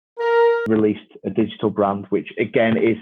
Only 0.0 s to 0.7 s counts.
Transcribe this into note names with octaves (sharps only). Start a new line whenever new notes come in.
A#4